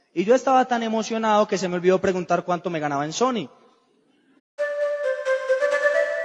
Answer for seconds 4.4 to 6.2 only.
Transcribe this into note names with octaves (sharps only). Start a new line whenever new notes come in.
D5
D5
C5
C5
C5
D5
D5
D5
E5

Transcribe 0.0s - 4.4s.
y yo estaba tan emocionado que se me olvidó preguntar cuánto me ganaba en Sony.